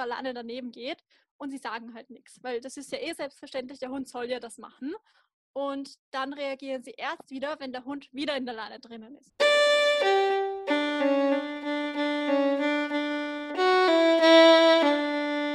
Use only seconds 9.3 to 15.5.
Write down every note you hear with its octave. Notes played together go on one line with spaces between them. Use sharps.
D5
G4
D4
C#4
D4
D4
D4
C#4
D4
D4
F#4
E4
E4
D4